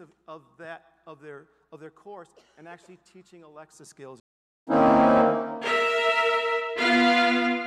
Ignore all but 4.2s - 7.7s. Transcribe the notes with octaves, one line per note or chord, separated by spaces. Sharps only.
D#3 A#3 C4 C#4 D#4 E4
A#4 E5
B3 F4 F5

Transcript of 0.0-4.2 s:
of, of that of their of their course and actually teaching Alexa skills.